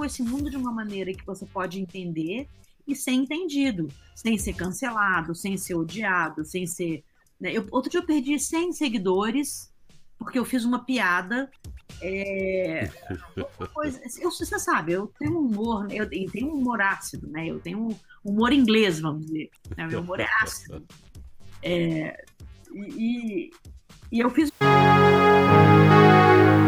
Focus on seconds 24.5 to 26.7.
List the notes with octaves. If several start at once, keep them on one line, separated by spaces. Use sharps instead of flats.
F#2 C#3 G#4
G#4
G#2 D#3
F#4
G#2 D#3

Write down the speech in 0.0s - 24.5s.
com esse mundo de uma maneira que você pode entender e ser entendido, sem ser cancelado, sem ser odiado, sem ser. Né? Eu, outro dia eu perdi 100 seguidores porque eu fiz uma piada é, coisa, eu, você sabe, eu tenho um humor, eu, eu tenho um humor ácido, né? Eu tenho um humor inglês, vamos dizer. Né? Meu humor é ácido. É, e, e eu fiz